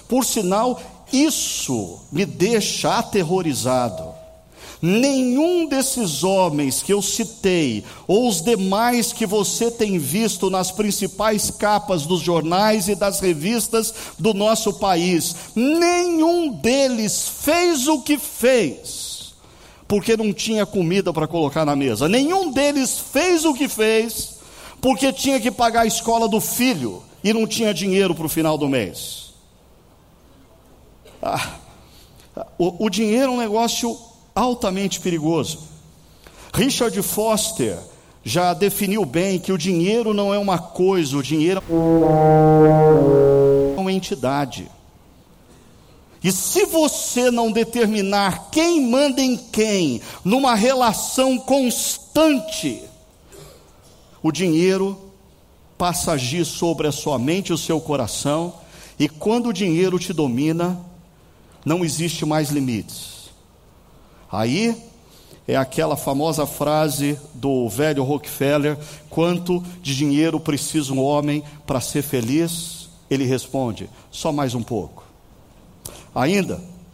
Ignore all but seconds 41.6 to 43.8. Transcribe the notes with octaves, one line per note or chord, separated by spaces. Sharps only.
E3
D#3
D#3
C#3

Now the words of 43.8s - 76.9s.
é uma entidade. E se você não determinar quem manda em quem, numa relação constante, o dinheiro passa a agir sobre a sua mente e o seu coração, e quando o dinheiro te domina, não existe mais limites. Aí é aquela famosa frase do velho Rockefeller: quanto de dinheiro precisa um homem para ser feliz? Ele responde: só mais um pouco. Ainda,